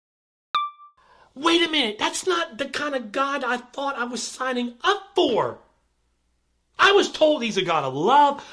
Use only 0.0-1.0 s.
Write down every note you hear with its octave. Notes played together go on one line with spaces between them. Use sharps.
D6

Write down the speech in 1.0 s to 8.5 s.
Wait a minute. That's not the kind of God I thought I was signing up for. I was told he's a God of love.